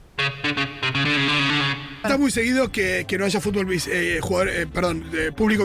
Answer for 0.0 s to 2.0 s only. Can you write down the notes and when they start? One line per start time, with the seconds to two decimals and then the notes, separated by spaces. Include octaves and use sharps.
0.19 C#3
0.44 D3
0.57 C#3
0.83 C3
0.95 C#3
1.05 D3
1.17 C#3
1.28 D3
1.39 C#3
1.49 D3
1.61 C#3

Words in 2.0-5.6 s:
metás muy seguido que, que no haya fútbol, vis- eh, jugador, eh, perdón, eh, público